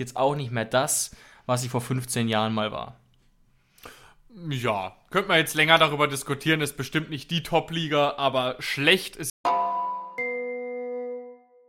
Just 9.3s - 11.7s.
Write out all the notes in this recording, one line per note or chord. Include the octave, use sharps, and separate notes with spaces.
F3 G3 F4 B5
B3 C7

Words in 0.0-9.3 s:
jetzt auch nicht mehr das, was sie vor 15 Jahren mal war. Ja, könnte man jetzt länger darüber diskutieren, ist bestimmt nicht die Top-Liga, aber schlecht ist